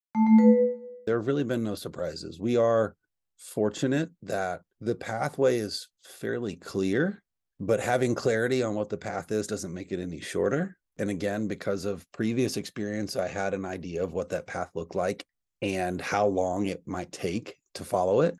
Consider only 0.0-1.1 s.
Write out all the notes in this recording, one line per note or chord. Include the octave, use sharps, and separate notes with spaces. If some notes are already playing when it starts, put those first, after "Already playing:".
A3
A3
B4